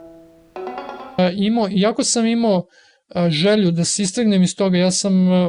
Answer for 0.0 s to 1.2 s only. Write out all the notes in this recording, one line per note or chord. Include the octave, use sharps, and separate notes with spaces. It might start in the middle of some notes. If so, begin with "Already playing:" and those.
Already playing: E3
F#3
B3
C#4
C#4
C4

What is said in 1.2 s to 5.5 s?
imao, iako sam imao želju da se istrgnem iz toga, ja sam